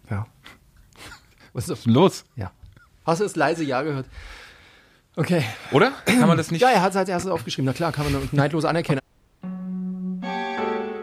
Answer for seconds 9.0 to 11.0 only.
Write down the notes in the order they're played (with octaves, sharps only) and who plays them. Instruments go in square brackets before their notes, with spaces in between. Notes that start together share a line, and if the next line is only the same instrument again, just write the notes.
[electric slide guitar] F#3
[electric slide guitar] A#3 F#5 A5 [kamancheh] G4 C#5
[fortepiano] G#3 F#4 A4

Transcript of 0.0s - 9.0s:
Ja. Was ist? Was ist los? Ja. Hast du das leise Ja gehört? Okay. Oder? Kann man das nicht? Ja, er hat es als erstes aufgeschrieben. Na klar, kann man neidlos anerkennen.